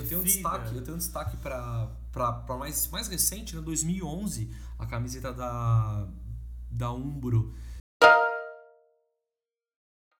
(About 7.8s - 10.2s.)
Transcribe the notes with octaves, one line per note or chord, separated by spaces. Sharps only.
A#4 D#5 F5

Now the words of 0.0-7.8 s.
Eu tenho um fina. destaque, eu tenho um destaque para para mais mais recente, né, 2011, a camiseta da da Umbro